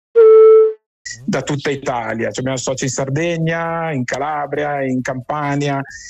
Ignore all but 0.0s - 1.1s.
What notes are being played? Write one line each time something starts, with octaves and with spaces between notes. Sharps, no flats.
A#4
A4